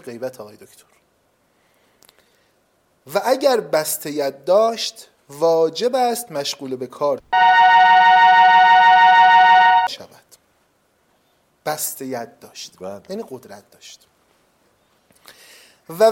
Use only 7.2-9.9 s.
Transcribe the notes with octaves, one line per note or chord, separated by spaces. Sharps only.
F#5 A#5